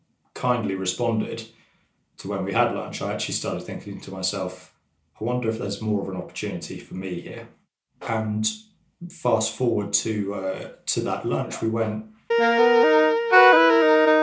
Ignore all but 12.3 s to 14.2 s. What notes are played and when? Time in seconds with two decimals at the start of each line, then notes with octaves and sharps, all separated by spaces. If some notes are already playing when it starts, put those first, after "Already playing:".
Already playing: A#4
12.40 A#3
12.58 B3
12.84 D#4
13.32 F#4 B4
13.53 D#4
13.57 E4
13.69 A#4
13.82 D#4
14.06 D#4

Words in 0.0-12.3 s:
kindly responded to when we had lunch, I actually started thinking to myself, I wonder if there's more of an opportunity for me here. And fast forward to uh, to that lunch, we went,